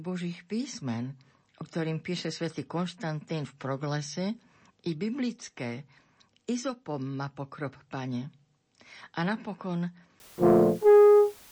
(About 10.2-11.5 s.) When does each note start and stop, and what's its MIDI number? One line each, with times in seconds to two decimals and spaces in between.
10.40 10.70 38
10.40 10.70 46
10.40 10.70 50
10.40 10.70 53
10.40 10.70 57
10.83 11.23 68